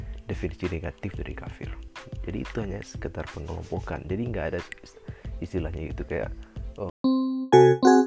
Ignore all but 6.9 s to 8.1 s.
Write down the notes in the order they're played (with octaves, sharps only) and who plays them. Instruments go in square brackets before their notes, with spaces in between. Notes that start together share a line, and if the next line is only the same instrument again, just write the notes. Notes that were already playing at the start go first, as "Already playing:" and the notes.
[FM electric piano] C4
C3 F#4 A4 G#5
C4 F#4 G#4